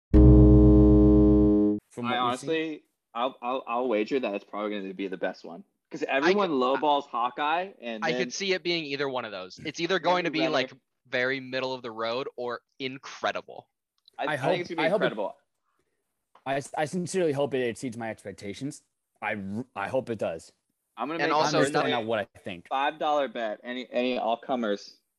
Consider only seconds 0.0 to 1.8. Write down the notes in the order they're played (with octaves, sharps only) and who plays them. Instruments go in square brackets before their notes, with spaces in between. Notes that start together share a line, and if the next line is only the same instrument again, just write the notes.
[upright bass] B1 C3 [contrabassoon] G#2